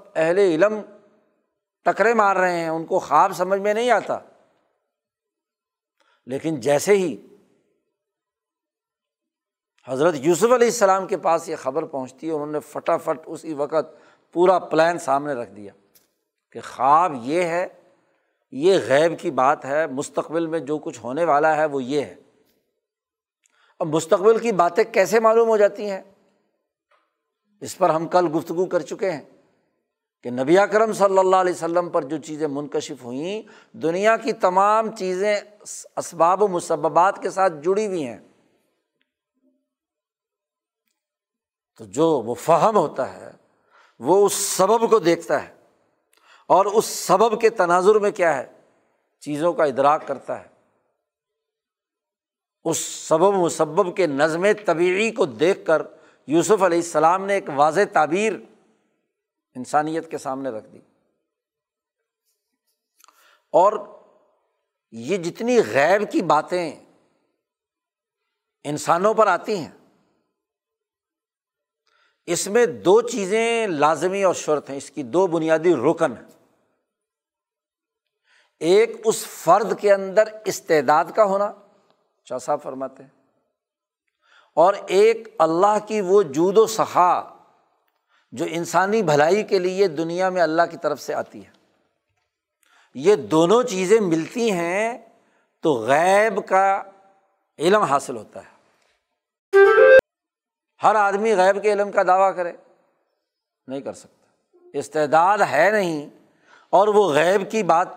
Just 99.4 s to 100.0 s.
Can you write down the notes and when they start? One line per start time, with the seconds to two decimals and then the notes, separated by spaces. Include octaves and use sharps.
99.53 G4
99.65 A4
99.78 C5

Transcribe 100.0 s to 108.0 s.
ہر آدمی غیب کے علم کا دعویٰ کرے، نہیں کر سکتا۔ استعداد ہے نہیں اور وہ غیب کی بات